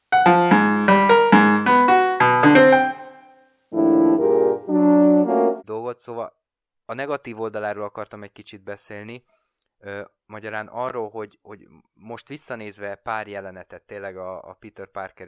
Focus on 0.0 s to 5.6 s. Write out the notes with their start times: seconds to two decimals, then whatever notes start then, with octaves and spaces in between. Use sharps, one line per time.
0.12 F#5
0.26 F3
0.51 G#2
0.88 G3
1.09 A#4
1.32 G#2
1.66 B3
1.88 F#4
2.20 B2
2.43 D3
2.55 C4
2.72 G5
3.72 D#2 A2 F3 D4 E4
4.18 G2 A#2 G4 G#4 A#4
4.69 F#3 D4
5.24 A3 A#3 C#4 F4 F#4 A#4